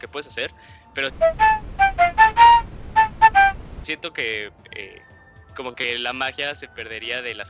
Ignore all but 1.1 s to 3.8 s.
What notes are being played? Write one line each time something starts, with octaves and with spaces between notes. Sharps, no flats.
E5
A5
G5
F5
A5
A#5
A5
A5
G5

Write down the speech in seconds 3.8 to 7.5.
siento que eh, como que la magia se perdería de las